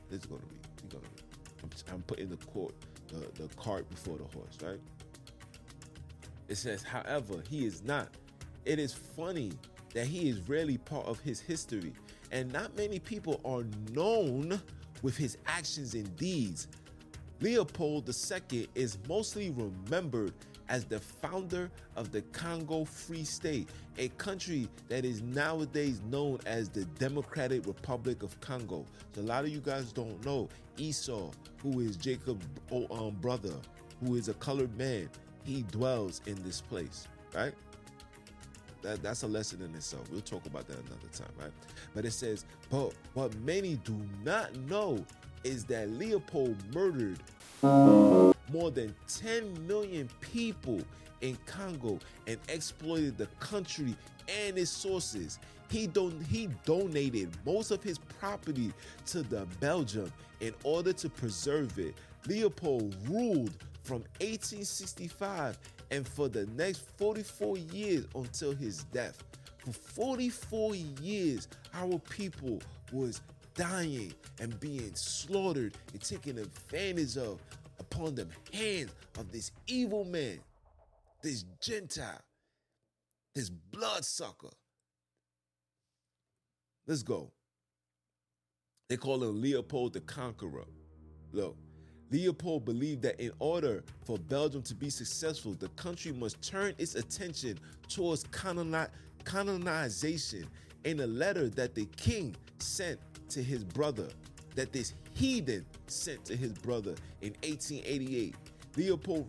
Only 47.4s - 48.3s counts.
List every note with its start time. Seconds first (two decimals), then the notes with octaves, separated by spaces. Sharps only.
47.63 C#3
47.85 G#2
48.10 F#2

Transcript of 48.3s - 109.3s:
more than 10 million people in Congo and exploited the country and its sources. He don- he donated most of his property to the Belgium in order to preserve it. Leopold ruled from 1865 and for the next 44 years until his death. For 44 years, our people was dying and being slaughtered and taken advantage of upon the hands of this evil man, this Gentile, this bloodsucker. Let's go. They call him Leopold the Conqueror. Look, Leopold believed that in order for Belgium to be successful, the country must turn its attention towards colonization. In a letter that the king sent to his brother, that this heathen sent to his brother in 1888. Leopold